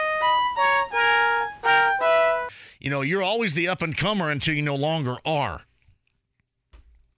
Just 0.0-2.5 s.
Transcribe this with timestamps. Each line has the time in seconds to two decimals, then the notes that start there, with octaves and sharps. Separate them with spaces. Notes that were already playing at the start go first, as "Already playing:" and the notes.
Already playing: D#5
0.21 B5
0.57 C#5 A#5
0.92 A#4 G#5
1.64 A#4 G5
2.00 B4 E5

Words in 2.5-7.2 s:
you know, you're always the up and comer until you no longer are.